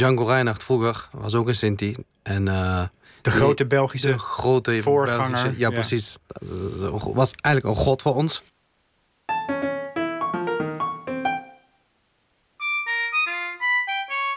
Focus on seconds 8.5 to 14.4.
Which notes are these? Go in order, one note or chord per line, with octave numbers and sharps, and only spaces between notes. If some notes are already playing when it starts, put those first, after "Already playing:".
A5
C#4
C#4
E4
C#6
F3
A#4
D#3
C#6
C4
G5
D6
A#4
D#6
F4
B5
G5
C#5